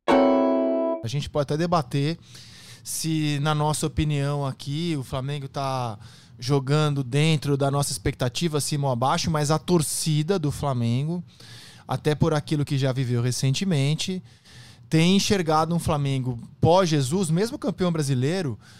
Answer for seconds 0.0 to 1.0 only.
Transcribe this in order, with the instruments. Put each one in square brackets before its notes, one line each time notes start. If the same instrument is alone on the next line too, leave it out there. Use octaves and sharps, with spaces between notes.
[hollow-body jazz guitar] C4 E4 F#4 A4 A#4 C#5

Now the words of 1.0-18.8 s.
A gente pode até debater se, na nossa opinião aqui, o Flamengo está jogando dentro da nossa expectativa, acima ou abaixo, mas a torcida do Flamengo até por aquilo que já viveu recentemente, tem enxergado um Flamengo pós-Jesus, mesmo campeão brasileiro,